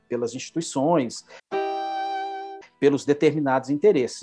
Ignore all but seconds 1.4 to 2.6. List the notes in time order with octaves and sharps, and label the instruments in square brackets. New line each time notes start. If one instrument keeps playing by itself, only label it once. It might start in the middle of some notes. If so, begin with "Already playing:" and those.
[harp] E4 G4 D#5 [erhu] G5